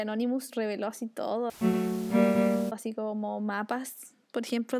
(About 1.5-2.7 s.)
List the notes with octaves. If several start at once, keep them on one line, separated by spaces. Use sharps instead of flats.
F#3 A3
G3 A#3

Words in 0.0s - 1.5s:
Anonymous reveló así todo,